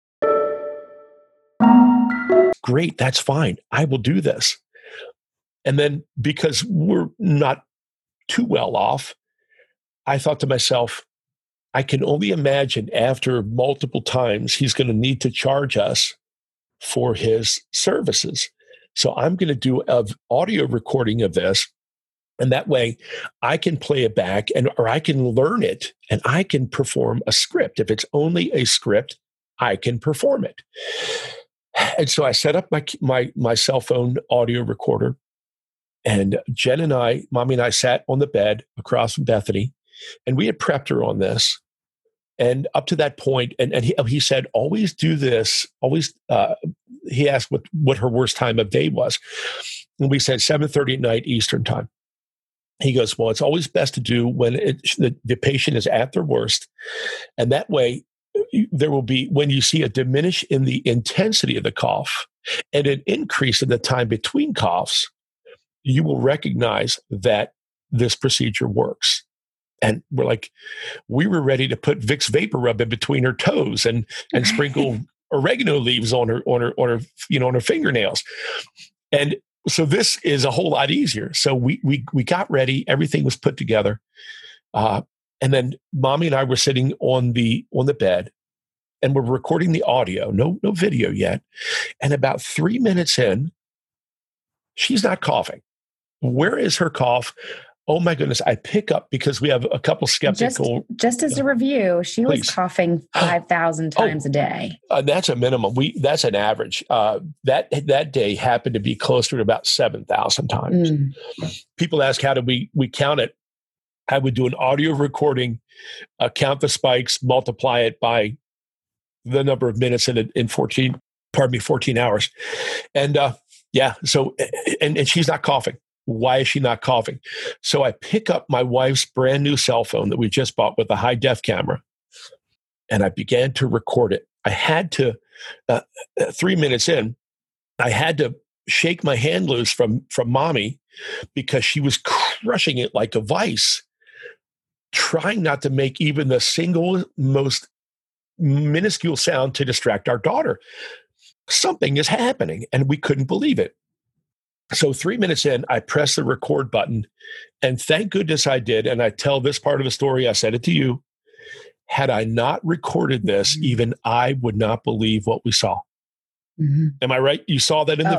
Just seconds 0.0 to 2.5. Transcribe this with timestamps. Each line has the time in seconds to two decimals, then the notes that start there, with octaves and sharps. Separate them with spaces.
0.22 A4 D5
1.60 A3 B3 A#5
2.10 F6 B6
2.30 F#4 E5